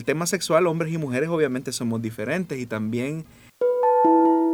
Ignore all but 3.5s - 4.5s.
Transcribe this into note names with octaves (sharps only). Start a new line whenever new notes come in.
B4
A5
E4
E4